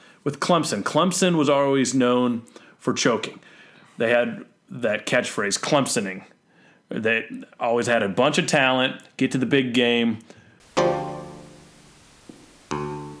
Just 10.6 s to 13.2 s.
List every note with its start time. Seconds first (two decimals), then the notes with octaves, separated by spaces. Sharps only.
10.77 D2 F3 G4 C5 D5
12.71 D2